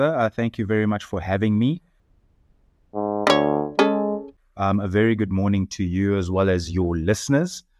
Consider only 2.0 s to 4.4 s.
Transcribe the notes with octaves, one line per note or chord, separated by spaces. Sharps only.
G#2
D2 D3 C#5
G#3 C#4 G#4 A4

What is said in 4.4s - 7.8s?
Um, a very good morning to you as well as your listeners.